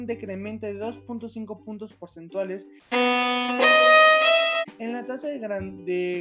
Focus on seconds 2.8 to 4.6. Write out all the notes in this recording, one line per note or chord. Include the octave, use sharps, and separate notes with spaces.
B3
D#5
E5